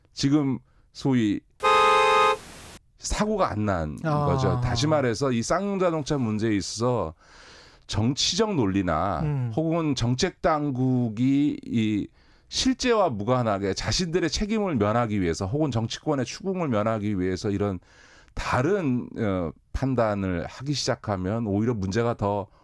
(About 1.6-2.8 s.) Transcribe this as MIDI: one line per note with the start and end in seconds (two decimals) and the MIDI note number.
1.64 2.31 68
1.64 2.31 69
1.64 2.31 72
1.64 2.31 87